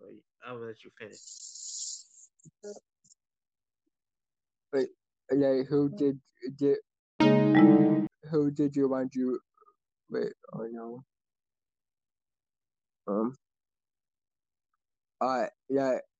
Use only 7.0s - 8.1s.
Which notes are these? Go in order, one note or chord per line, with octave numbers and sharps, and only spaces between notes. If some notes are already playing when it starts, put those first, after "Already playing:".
C#3 G#3 A#3 D#4
D3 D#3 G3 G#3 E4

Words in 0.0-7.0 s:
but I'll let you finish. Wait, like who did did